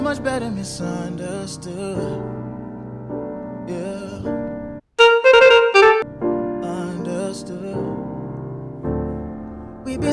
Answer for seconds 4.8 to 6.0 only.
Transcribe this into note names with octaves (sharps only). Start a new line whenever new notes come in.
A#4
C5
A#4
C5
A#4
G4
A4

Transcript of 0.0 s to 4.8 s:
much better misunderstood. Yeah,